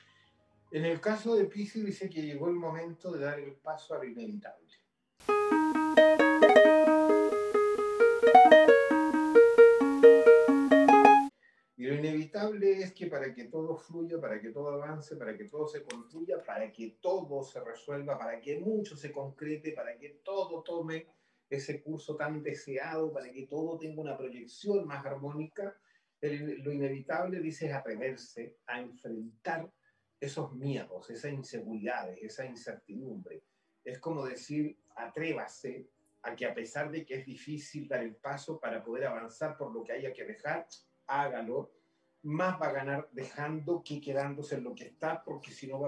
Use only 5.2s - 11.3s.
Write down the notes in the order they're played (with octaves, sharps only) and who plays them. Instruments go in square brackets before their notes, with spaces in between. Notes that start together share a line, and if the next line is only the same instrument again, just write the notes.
[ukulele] G#4
D#4
D#4
D#4 D#5
D#4 C#5
G#4 D#5
F#5
D#5
D#4
D#4
G#4
G#4
G#4
G#4
A#4
A#4 D#5
F#5
D#4
D#5
A#4 C#5
D#4
D#4
A#4
A#4
C#4
A#4 D#5
A#4
C#4
C#4 D#5
G#4 G#5
G#5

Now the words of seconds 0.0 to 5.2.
En el caso de Pisces dice que llegó el momento de dar el paso a lo inevitable.